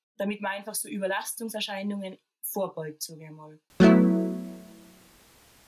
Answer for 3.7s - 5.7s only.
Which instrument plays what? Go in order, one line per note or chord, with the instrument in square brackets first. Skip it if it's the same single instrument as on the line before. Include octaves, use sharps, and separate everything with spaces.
[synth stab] F#3 A3 B3 E4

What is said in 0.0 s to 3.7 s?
damit man einfach so Überlastungserscheinungen vorbeugt, sage ich mal.